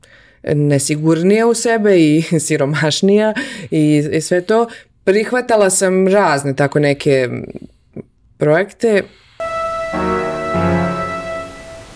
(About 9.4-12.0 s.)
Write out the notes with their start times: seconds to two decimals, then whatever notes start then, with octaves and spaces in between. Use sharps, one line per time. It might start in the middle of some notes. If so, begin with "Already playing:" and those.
Already playing: E5
9.92 D#2 D#3 F#3
10.53 F#2 C#3 F3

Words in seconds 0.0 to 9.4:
nesigurnija u sebe i siromašnija i, i sve to, prihvatala sam razne tako neke projekte,